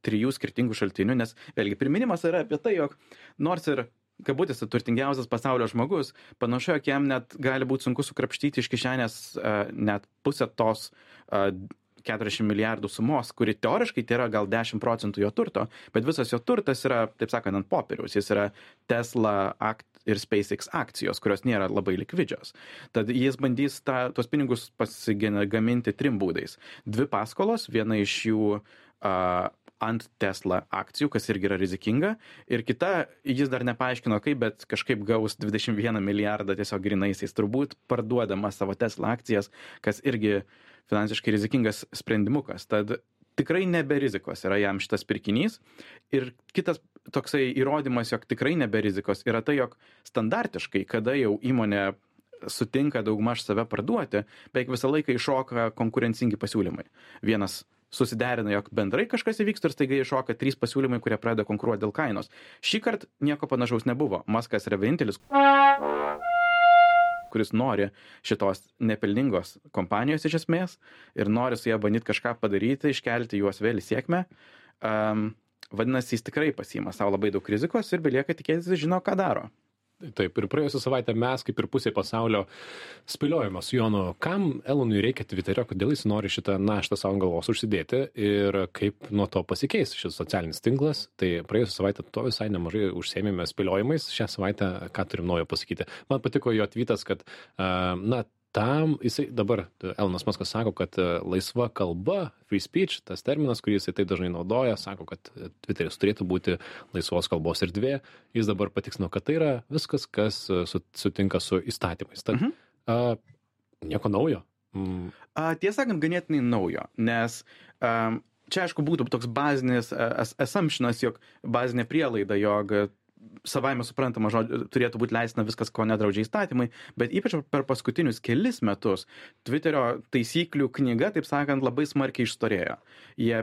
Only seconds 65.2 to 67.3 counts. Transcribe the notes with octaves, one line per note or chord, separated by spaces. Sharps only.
C#4
D2
F5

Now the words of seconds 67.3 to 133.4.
kuris nori šitos nepelningos kompanijos iš esmės ir nori su ją bandyti kažką padaryti, iškelti juos vėl į sėkmę. Um, vadinasi, jis tikrai pasima savo labai daug rizikos ir belieka tikėtis, žino, ką daro. Taip, ir praėjusią savaitę mes, kaip ir pusė pasaulio, spėliojame su Jonu, kam Elonui reikia Twitterio, kodėl jis nori šitą naštą savo galvos užsidėti ir kaip nuo to pasikeis šis socialinis tinklas. Tai praėjusią savaitę to visai nemažai užsėmėme spėliojimais, šią savaitę ką turim naujo pasakyti. Man patiko jo tvytas, kad, na, tam jisai dabar Elonas Maskas sako, kad e, laisva kalba, free speech, tas terminas, kurį jisai taip dažnai naudoja, sako, kad e, Twitteris turėtų būti laisvos kalbos erdvė. Jis dabar patikslino, kad tai yra viskas, kas e, sutinka su įstatymais. Tad mhm. a, nieko naujo. Mm. A, tiesą sakant, ganėtinai naujo, nes a, čia aišku būtų toks bazinis assumptionas, jog bazinė prielaida, jog savaime suprantama žodžiu turėtų būt leistina viskas ko nedraudžia įstatymai bet ypač per paskutinius kelis metus tviterio taisyklių knyga taip sakant labai smarkiai išstorėjo. Jie